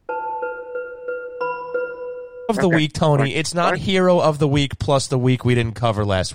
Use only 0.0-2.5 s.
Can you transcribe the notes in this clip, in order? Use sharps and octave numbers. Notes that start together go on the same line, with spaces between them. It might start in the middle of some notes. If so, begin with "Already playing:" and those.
B4 A5
B4
B4
B4
B4 B5
B4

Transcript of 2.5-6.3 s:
of the Okay. week, Tony. It's not Fine. hero of the week plus the week we didn't cover last